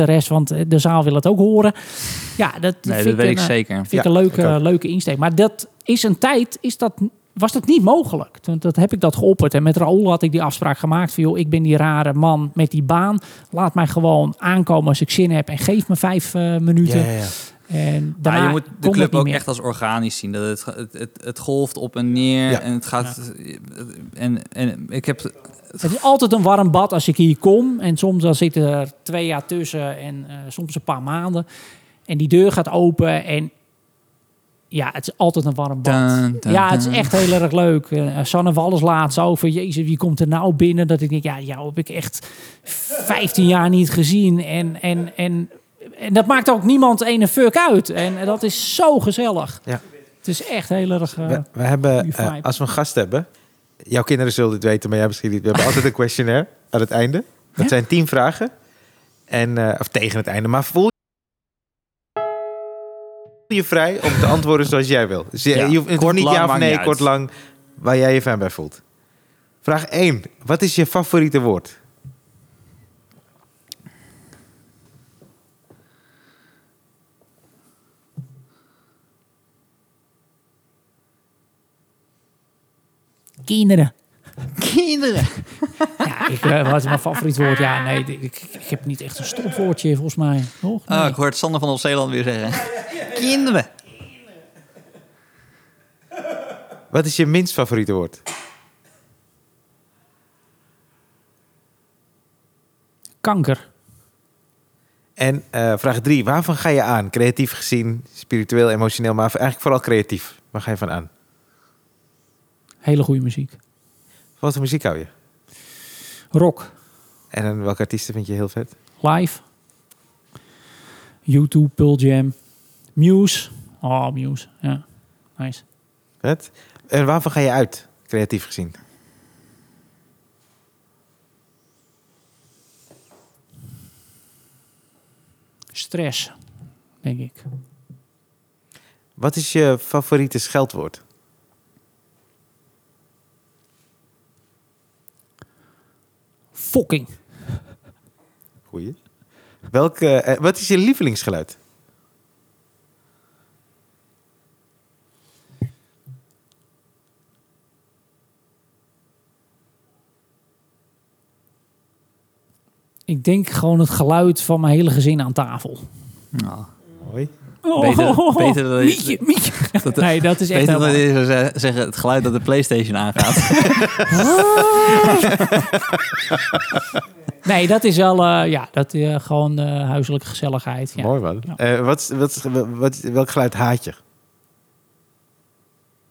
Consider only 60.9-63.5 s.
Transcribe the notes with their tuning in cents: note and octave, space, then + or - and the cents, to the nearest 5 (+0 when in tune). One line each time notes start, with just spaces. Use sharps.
G#4 +35 E5 +0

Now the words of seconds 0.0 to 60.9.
rest, want eh, de zaal wil het ook horen. Ja, dat, nee, vind dat ik weet ik een, eh, zeker. Vind ik Ja, een leuke, ik leuke insteek. Maar dat is een tijd, is dat, was dat niet mogelijk. Toen dat heb ik dat geopperd. En met Raoul had ik die afspraak gemaakt. Van, joh, ik ben die rare man met die baan. Laat mij gewoon aankomen als ik zin heb. En geef me vijf eh, minuten. Ja, ja, ja. En Maar je moet de club ook meer. echt als organisch zien. Dat het, het, het, het golft op en neer Ja. en het gaat. En, en ik heb Het is altijd een warm bad als ik hier kom. En soms dan zitten er twee jaar tussen. En eh, soms een paar maanden. En die deur gaat open. En ja, het is altijd een warm bad. Dun, dun, ja, het is echt heel erg leuk. Uh, Sanne Wallis laatst over. Jezus, wie komt er nou binnen? Dat ik denk, ja, jou heb ik echt 15 jaar niet gezien. En, en, en, en dat maakt ook niemand ene fuck uit. En dat is zo gezellig. Ja. Het is echt heel erg... eh, We, we hebben, eh, als we een gast hebben, jouw kinderen zullen dit weten, maar jij misschien niet. We hebben altijd een questionnaire aan het einde. Dat Ja? zijn tien vragen. En, eh, of tegen het einde. Maar voel